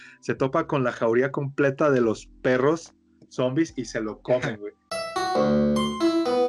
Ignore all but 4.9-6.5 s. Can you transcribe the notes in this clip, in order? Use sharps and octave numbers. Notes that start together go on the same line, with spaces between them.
E5
F#4
D2
C6
E4
B3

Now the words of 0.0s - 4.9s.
se topa con la jauría completa de los perros zombies y se lo comen, güey.